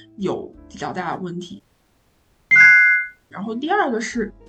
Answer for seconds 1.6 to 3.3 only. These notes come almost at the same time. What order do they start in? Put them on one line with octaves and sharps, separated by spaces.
C7 F#6 G#6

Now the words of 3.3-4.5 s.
然后第二个是